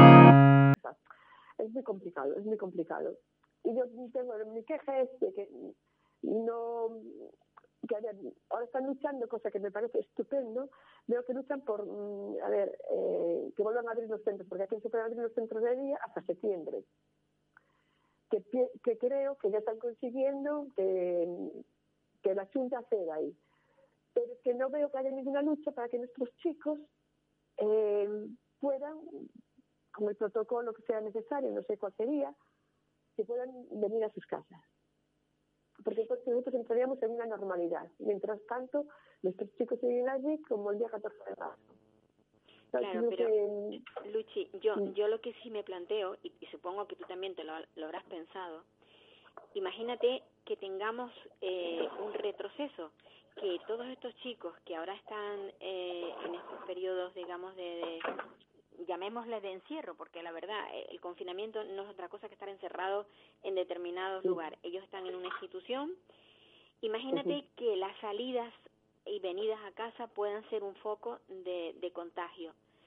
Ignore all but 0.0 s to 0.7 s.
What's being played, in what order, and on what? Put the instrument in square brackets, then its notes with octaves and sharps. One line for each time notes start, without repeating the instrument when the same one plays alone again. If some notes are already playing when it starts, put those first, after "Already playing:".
Already playing: [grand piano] C#3 [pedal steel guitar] F3 A#3 D#4 G#4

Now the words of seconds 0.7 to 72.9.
O sea, es muy complicado, es muy complicado. Y yo tengo, mi queja es de que no, que a ahora están luchando, cosa que me parece estupendo, veo que luchan por, mm, a ver, eh, que vuelvan a abrir los centros, porque aquí se pueden abrir los centros de día hasta septiembre. Que, que creo que ya están consiguiendo que, que la Junta ceda ahí. Pero es que no veo que haya ninguna lucha para que nuestros chicos eh, puedan, con el protocolo que sea necesario, no sé cuál sería, que puedan venir a sus casas. Porque entonces nosotros entraríamos en una normalidad. Mientras tanto, nuestros chicos siguen allí como el día 14 de marzo. Claro, creo pero que- Luchi, yo, yo lo que sí me planteo, y, y supongo que tú también te lo, lo habrás pensado, imagínate que tengamos eh, un retroceso, que todos estos chicos que ahora están eh, en estos periodos, digamos, de, de- llamémosle de encierro, porque la verdad, eh, el confinamiento no es otra cosa que estar encerrado en determinados Sí. lugares. Ellos están en una institución. Imagínate que las salidas y venidas a casa puedan ser un foco de, de contagio